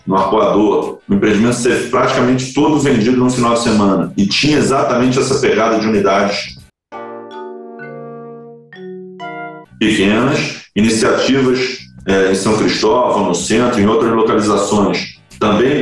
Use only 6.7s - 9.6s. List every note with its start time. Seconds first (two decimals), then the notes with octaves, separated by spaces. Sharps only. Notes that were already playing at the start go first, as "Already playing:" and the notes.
6.92 A#2 D4 G4
7.31 A#3 F#4 A5 D#6
7.79 D3 C5
8.73 F#3 F#4
9.20 D#3 F5 B5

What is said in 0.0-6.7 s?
no Arcoador, o empreendimento ser praticamente todo vendido no final de semana e tinha exatamente essa pegada de unidades